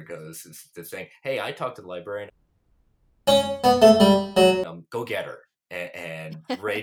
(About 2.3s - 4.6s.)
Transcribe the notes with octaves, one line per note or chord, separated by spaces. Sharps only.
C#4
B3
A3
G3
F#3